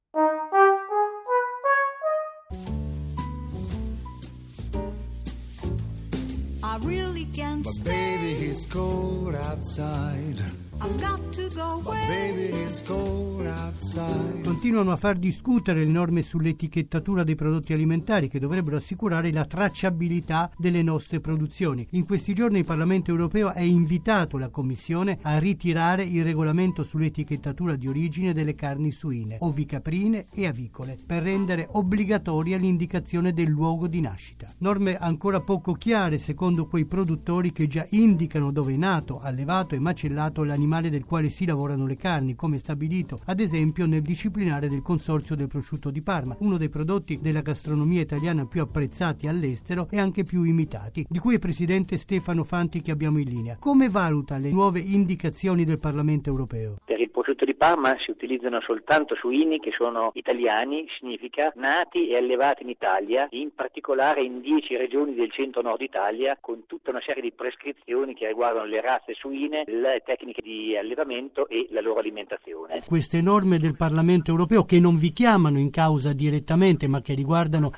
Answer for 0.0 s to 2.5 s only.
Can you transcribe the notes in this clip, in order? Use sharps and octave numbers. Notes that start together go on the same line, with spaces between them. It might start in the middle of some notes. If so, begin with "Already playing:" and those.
D#4
G4
G#4
B4
C#5
D#5